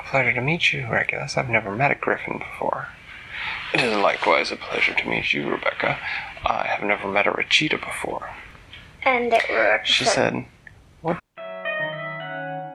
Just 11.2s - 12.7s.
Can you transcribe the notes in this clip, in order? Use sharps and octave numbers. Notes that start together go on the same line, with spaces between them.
F#3 E5
D#5
D#3
E5
C#4 F#5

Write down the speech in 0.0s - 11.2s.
pleasure to meet you, Regulus. I've never met a griffin before. It is likewise a pleasure to meet you, Rebecca. I have never met a Rachita before. And it Rebecca She said, What